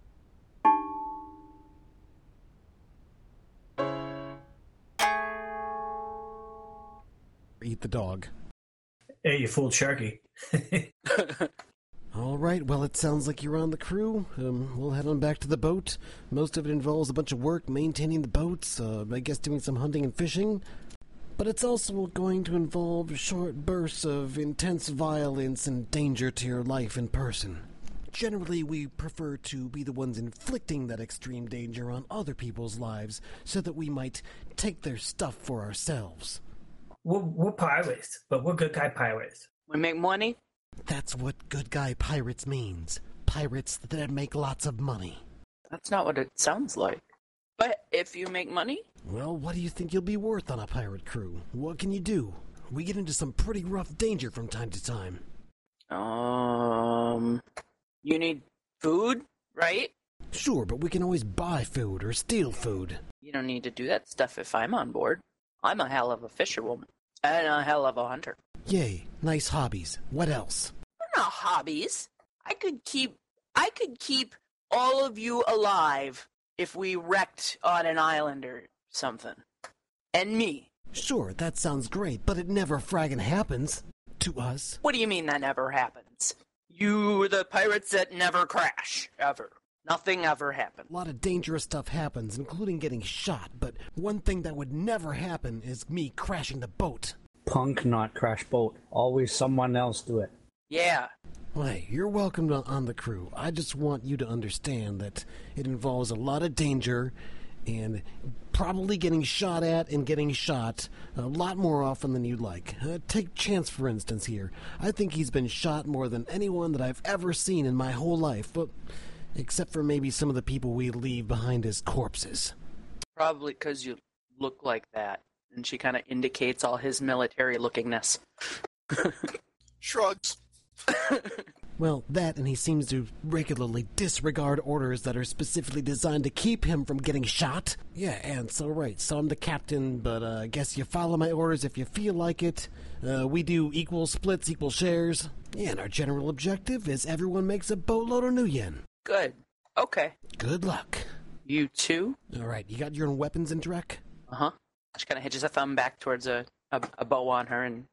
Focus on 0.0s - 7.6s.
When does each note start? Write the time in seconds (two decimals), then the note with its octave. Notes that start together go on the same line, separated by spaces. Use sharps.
0.65 D4 D#4 G4 A5 C#6
3.78 C#3 E4 C5 C#5 C#6
4.99 A3 E4 G#4